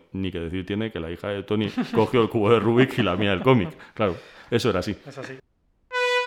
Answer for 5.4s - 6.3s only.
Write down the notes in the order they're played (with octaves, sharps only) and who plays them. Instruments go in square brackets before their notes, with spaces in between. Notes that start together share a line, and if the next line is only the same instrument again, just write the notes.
[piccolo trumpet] B4